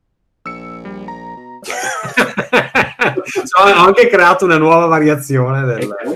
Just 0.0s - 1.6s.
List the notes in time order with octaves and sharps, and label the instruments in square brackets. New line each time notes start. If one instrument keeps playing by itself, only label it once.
[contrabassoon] A#1 [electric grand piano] E6 C#7
[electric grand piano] G3
A#5
[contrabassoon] B2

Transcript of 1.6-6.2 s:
Cioè, ho anche creato una nuova variazione del...